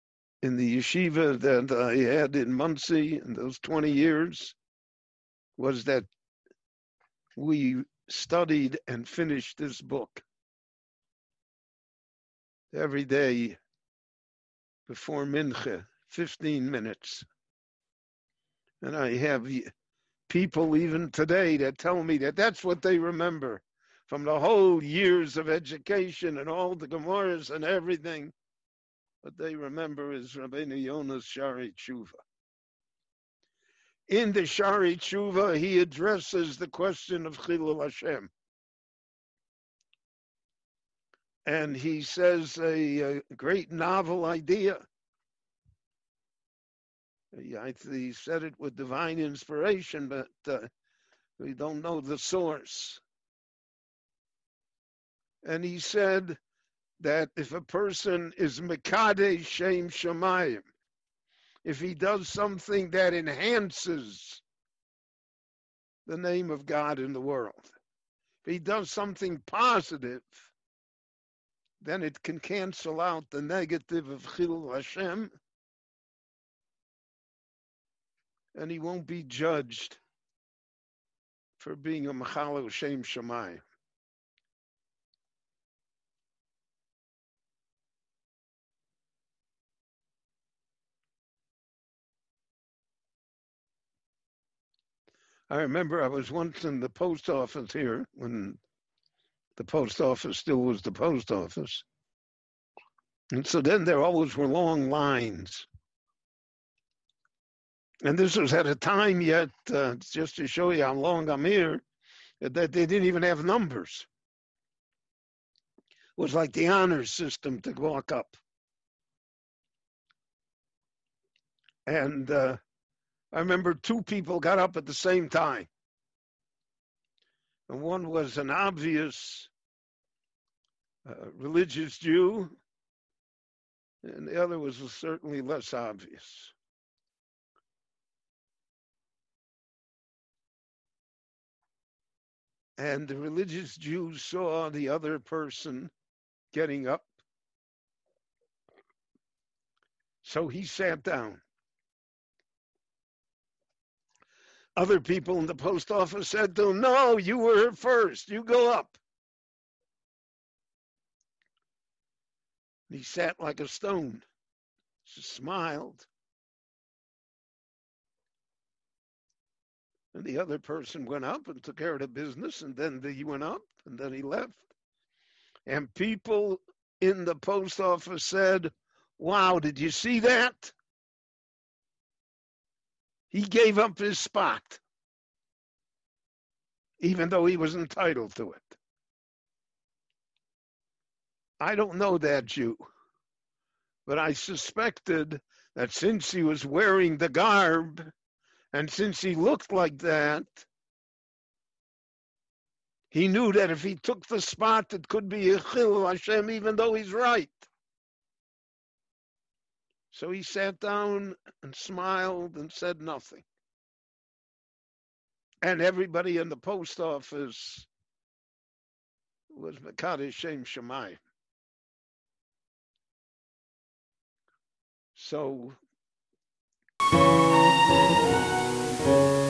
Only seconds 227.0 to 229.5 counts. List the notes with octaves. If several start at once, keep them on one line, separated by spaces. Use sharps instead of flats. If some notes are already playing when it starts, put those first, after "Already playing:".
Already playing: C#6
C#3 E3
A#5
C#3 E3
E3
D#3
C#3
B2 D#3 F#5
D#3
C#3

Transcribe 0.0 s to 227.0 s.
in the yeshiva that I had in Monsey in those 20 years was that we studied and finished this book every day before Mincha, 15 minutes. And I have people even today that tell me that that's what they remember from the whole years of education and all the Gemaras and everything. What they remember is Rabbeinu Yonah's Shari Tshuva. In the Shari Tshuva, he addresses the question of Chilul Hashem. And he says a, a great novel idea. He said it with divine inspiration, but uh, we don't know the source. And he said that if a person is Mekade Shem Shemayim, if he does something that enhances the name of God in the world, if he does something positive, then it can cancel out the negative of Chil Hashem, and he won't be judged for being a Machalo Shem Shemayim. I remember I was once in the post office here when the post office still was the post office. And so then there always were long lines. And this was at a time yet, uh, just to show you how long I'm here, that they didn't even have numbers. It was like the honor system to walk up. And uh, I remember two people got up at the same time. And one was an obvious uh, religious Jew, and the other was certainly less obvious. And the religious Jew saw the other person getting up. So he sat down. Other people in the post office said to him, No, you were first. You go up. He sat like a stone, just smiled. And the other person went up and took care of the business, and then he went up, and then he left. And people in the post office said, Wow, did you see that? He gave up his spot, even though he was entitled to it. I don't know that Jew, but I suspected that since he was wearing the garb and since he looked like that, he knew that if he took the spot, it could be a chil Hashem, even though he's right. So he sat down and smiled and said nothing. and everybody in the post office was Makadish Shem Shemai. So